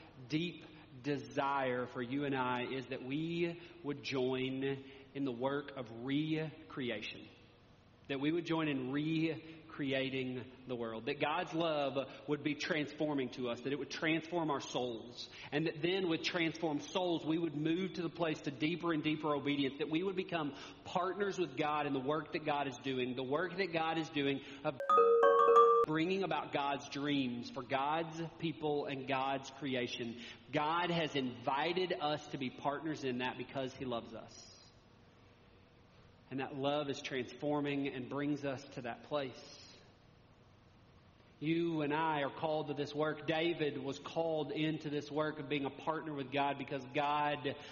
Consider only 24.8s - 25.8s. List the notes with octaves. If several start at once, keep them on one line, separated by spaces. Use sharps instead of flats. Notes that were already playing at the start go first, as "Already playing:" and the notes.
Already playing: C#5
D#6
A#4
C#5 C#6
D6
A#4
D6